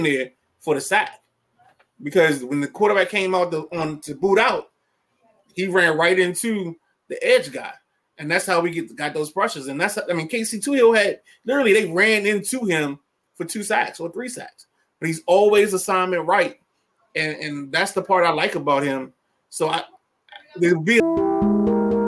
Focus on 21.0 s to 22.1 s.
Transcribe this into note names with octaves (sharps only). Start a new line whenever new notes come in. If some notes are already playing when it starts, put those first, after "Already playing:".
Already playing: E4
G4
G#3
A#4
A#4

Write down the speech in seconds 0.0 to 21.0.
there for the sack. Because when the quarterback came out the, on to boot out, he ran right into the edge guy and that's how we get got those pressures. And that's I mean, Casey Toohill had literally they ran into him for two sacks or three sacks, but he's always assignment right, and and that's the part I like about him. So I there'll be